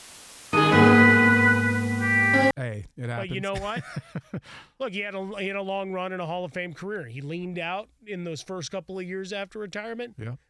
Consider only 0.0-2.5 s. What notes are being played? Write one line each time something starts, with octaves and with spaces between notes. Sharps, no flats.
D#3 G3 G#4 D#6
G#2 A#3 B3 B4
G4
C4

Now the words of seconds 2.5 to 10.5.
Hey, it happens. But you know what? Look, he had a he had a long run and a Hall of Fame career. He leaned out in those first couple of years after retirement. Yeah.